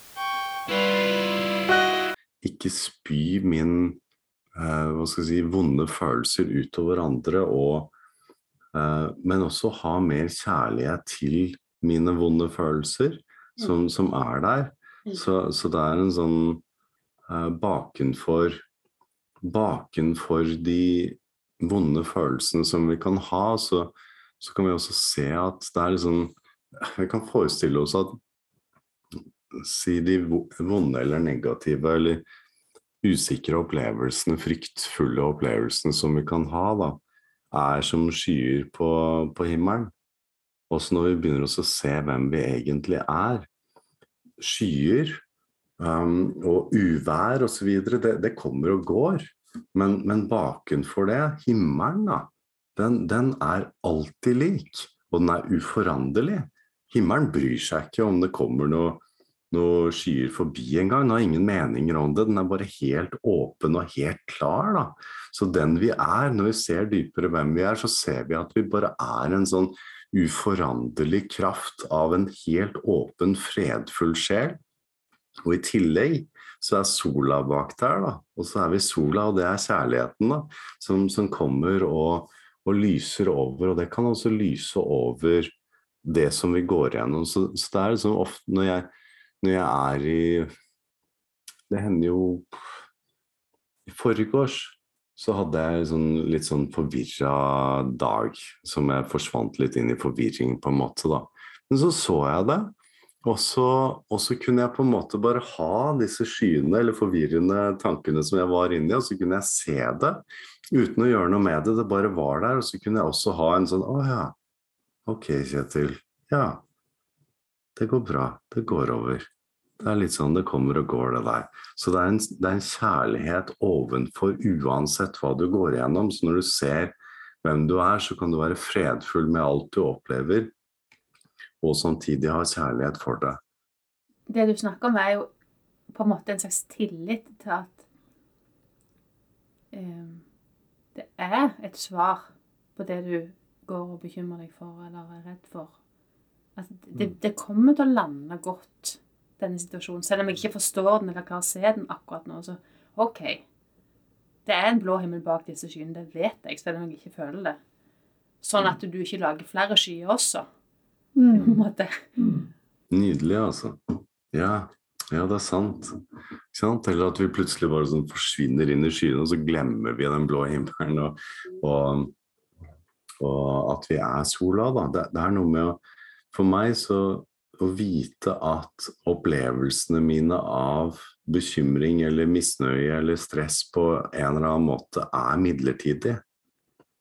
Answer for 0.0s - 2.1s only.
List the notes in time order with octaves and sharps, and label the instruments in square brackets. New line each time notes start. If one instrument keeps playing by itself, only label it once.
[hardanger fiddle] G5 C#6
[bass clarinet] G3 [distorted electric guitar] E4 F4 [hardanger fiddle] B4
[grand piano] F#4 F#6 [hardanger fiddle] D#5